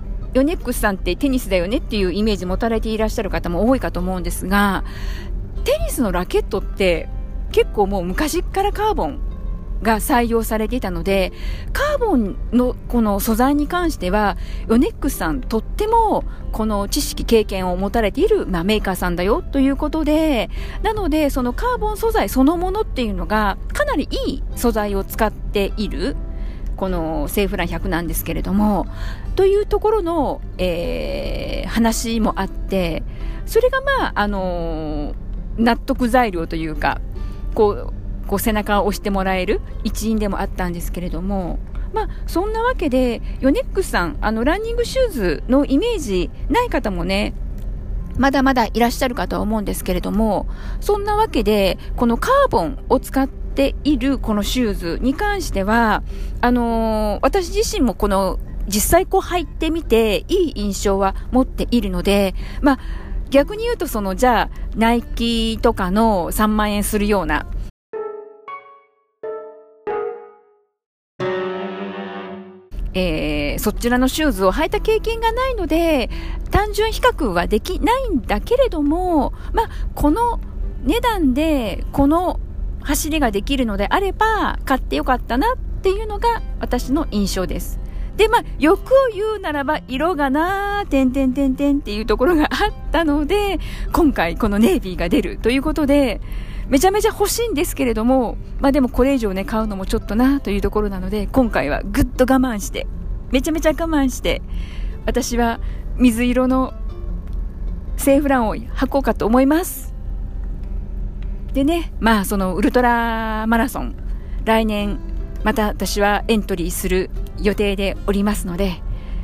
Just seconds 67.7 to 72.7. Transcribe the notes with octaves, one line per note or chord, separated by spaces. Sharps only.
G#4 A4
C#6
A4 D#5
G#4 A#4 F#5
G2 F#3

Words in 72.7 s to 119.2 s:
えー、そちらのシューズを履いた経験がないので、単純比較はできないんだけれども、まあ、この値段で、この走りができるのであれば、買ってよかったなっていうのが私の印象です。で、まあ、欲を言うならば、色がなー、てんてんてんてんっていうところがあったので、今回このネイビーが出るということで、めちゃめちゃ欲しいんですけれども、まあでもこれ以上ね、買うのもちょっとなというところなので、今回はぐっと我慢して、めちゃめちゃ我慢して、私は水色のセーフランを履こうかと思います。でね、まあそのウルトラマラソン、来年また私はエントリーする予定でおりますので、